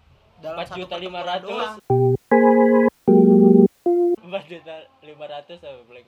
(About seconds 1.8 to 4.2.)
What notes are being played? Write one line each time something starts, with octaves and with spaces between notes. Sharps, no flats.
B2 G4
A#3 G#4 C5 G#5 B5
F#3 G#3 A#3 G4
F4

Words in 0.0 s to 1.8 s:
dalam Empat juta lima ratus, doang.